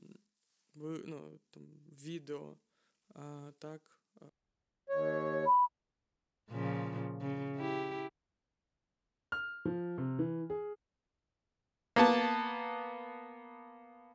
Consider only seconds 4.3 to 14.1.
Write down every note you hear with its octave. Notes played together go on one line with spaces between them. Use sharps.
D#2 C#5
B5
A#2 C#3 F3
C#3
E4 G4
F6
F3
C3
E3
G#4
A#3 B3 A5